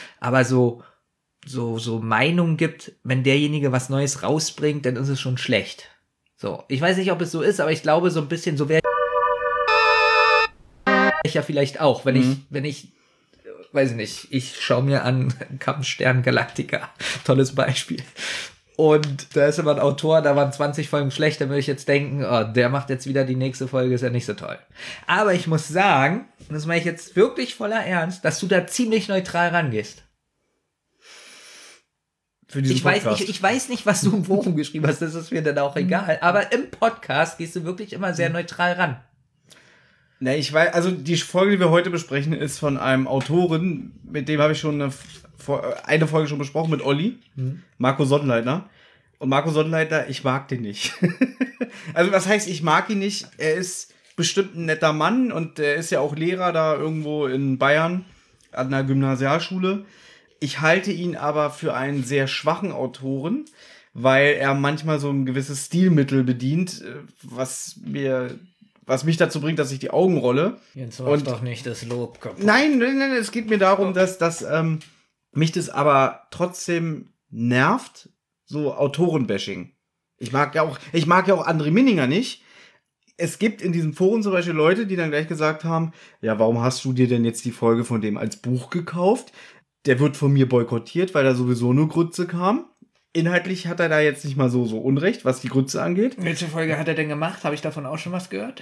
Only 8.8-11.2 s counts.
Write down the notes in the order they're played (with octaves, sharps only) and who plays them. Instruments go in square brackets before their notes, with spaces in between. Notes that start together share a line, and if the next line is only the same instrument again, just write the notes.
[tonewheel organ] B4 D5
[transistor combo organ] A4 D#6 E6
[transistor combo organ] G3 C4 [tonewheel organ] D#5 G5 A#5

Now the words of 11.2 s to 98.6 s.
ich ja vielleicht auch, wenn ich, wenn ich, weiß ich nicht, ich schaue mir an Kampfstern Galactica. Tolles Beispiel. Und da ist immer ein Autor, da waren 20 Folgen schlecht, dann würde ich jetzt denken, oh, der macht jetzt wieder die nächste Folge, ist ja nicht so toll. Aber ich muss sagen, und das meine ich jetzt wirklich voller Ernst, dass du da ziemlich neutral rangehst. Für diesen Ich weiß, ich, ich weiß nicht, was du im Forum geschrieben hast, das ist mir dann auch egal. Aber im Podcast gehst du wirklich immer sehr neutral ran. Ne, ich weiß, also die Folge, die wir heute besprechen, ist von einem Autoren, mit dem habe ich schon eine, eine Folge schon besprochen, mit Olli, Marco Sonnleitner. Und Marco Sonnenleiter, ich mag den nicht. also was heißt, ich mag ihn nicht? Er ist bestimmt ein netter Mann und er ist ja auch Lehrer da irgendwo in Bayern an einer Gymnasialschule. Ich halte ihn aber für einen sehr schwachen Autoren, weil er manchmal so ein gewisses Stilmittel bedient, äh, was mir was mich dazu bringt, dass ich die Augen rolle. Jetzt mach doch nicht das Lob kaputt. Nein, nein, nein, es geht mir darum, dass, dass ähm, mich das aber trotzdem nervt, so Autorenbashing. Ich mag ja auch, ich mag ja auch André Minninger nicht. Es gibt in diesem Forum zum Beispiel Leute, die dann gleich gesagt haben, ja, warum hast du dir denn jetzt die Folge von dem als Buch gekauft? Der wird von mir boykottiert, weil da sowieso nur Grütze kam. Inhaltlich hat er da jetzt nicht mal so, so Unrecht, was die Grütze angeht. Welche Folge hat er denn gemacht? Habe ich davon auch schon was gehört?